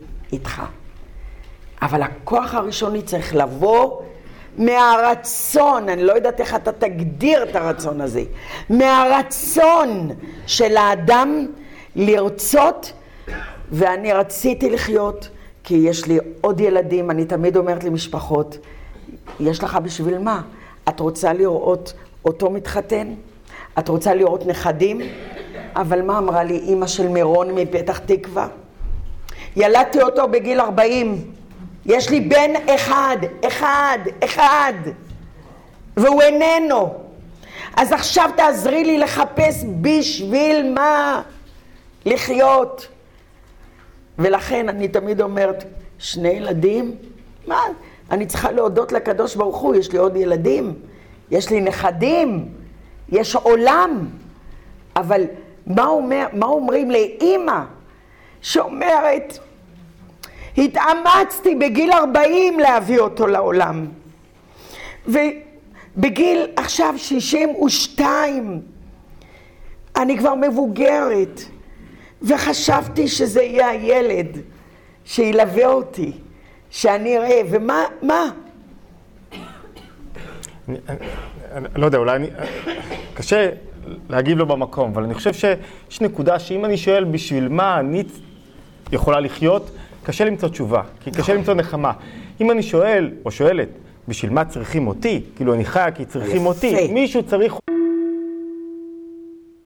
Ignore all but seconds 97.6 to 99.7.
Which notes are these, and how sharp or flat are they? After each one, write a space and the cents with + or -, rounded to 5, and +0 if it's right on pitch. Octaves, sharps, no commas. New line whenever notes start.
E4 +25